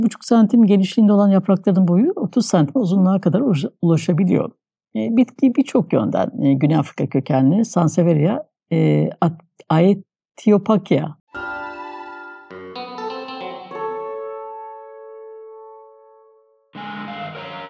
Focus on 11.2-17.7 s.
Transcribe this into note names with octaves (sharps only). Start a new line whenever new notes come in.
D4 F4 G4 A5 B5 F6
F#2
B3
A4
C4
C4
F#3
A4 C#5
D3 G#3 G#5
G2 D#3 F5
A#4 C#5 A#5